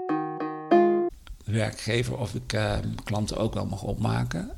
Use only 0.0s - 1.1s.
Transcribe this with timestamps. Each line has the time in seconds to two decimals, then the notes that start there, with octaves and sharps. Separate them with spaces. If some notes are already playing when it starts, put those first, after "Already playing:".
Already playing: F#4
0.09 D#3
0.40 D#3
0.71 G#3 F4